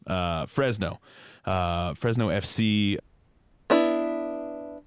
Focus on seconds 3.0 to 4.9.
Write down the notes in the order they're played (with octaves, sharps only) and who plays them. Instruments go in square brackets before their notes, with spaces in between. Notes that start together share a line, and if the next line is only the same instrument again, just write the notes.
[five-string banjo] B3 D4 E4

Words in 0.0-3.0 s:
Uh, Fresno, uh, Fresno FC